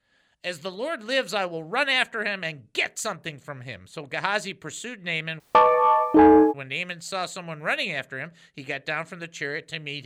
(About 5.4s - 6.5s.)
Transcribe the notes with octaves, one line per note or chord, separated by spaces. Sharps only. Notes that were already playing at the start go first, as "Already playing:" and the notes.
B4 D#5 A5 C#6 D6
D#4 A4 G#5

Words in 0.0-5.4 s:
As the Lord lives, I will run after him and get something from him. So Gehazi pursued Naaman.